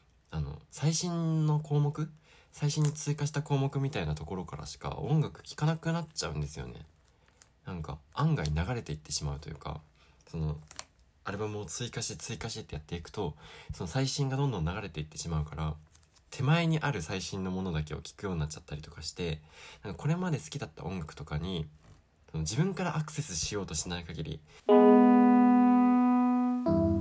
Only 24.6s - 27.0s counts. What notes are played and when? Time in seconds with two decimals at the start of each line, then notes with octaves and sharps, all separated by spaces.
24.69 G#3 B3
26.66 E2 G2 E4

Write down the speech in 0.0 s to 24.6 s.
あの最新の項目最新に追加した項目みたいなところからしか音楽聴かなくなっちゃうんですよね。なんか案外流れていってしまうというかそのアルバムを追加して追加してってやっていくとその最新がどんどん流れていってしまうから手前にある最新のものだけを聴くようになっちゃったりとかしてなんかこれまで好きだった音楽とかにその自分からアクセスしようとしない限り